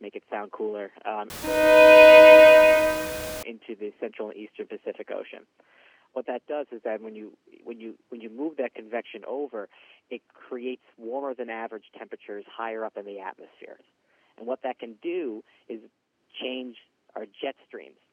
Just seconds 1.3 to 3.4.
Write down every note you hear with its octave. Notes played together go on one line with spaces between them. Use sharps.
D#4 B4